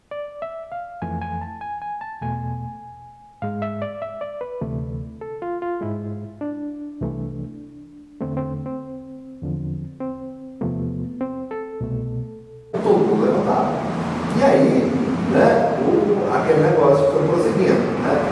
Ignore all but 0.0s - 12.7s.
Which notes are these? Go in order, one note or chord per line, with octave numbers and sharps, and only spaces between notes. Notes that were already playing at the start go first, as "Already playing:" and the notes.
D5
E5
F5
F2 E3 A3 G#5
G#5
A5
G#5
G#5
A5
E2 B2 A3 G#5
G#2 G#3 F5
E5
D5
E5
D5
B4
D2 C3 E3 A3
A4
F4
F4
G#2 G#3 E4
D4
C2 C3 E3 A3
E2 D3 A3 C4
C4
C4
E2 D3 F3
C4
E2 C3 F3 A3 B3
C4
A4
C2 B2 A3